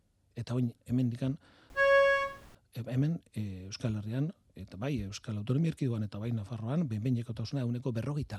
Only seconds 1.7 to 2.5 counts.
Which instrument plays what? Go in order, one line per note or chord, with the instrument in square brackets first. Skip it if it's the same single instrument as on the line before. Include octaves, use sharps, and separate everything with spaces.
[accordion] C#5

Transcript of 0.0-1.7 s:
Eta oin, hemen dikan,